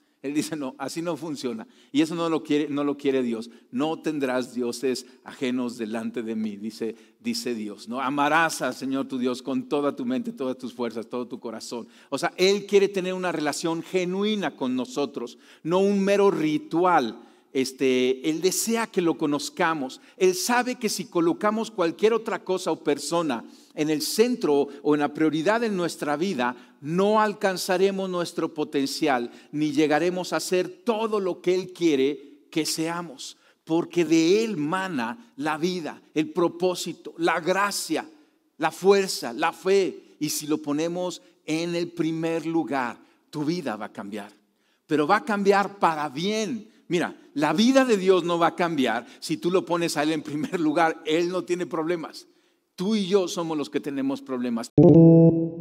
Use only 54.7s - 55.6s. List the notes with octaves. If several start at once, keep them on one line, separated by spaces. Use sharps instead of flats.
D3
F3
D3
E3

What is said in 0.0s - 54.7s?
Él dice, no, así no funciona. Y eso no lo quiere, no lo quiere Dios. No tendrás dioses ajenos delante de mí, dice, dice Dios. No, amarás al Señor tu Dios con toda tu mente, todas tus fuerzas, todo tu corazón. O sea, Él quiere tener una relación genuina con nosotros, no un mero ritual este, Él desea que lo conozcamos. Él sabe que si colocamos cualquier otra cosa o persona en el centro o en la prioridad en nuestra vida, no alcanzaremos nuestro potencial ni llegaremos a ser todo lo que Él quiere que seamos. Porque de Él mana la vida, el propósito, la gracia, la fuerza, la fe. Y si lo ponemos en el primer lugar, tu vida va a cambiar. Pero va a cambiar para bien Mira, la vida de Dios no va a cambiar si tú lo pones a Él en primer lugar. Él no tiene problemas. Tú y yo somos los que tenemos problemas.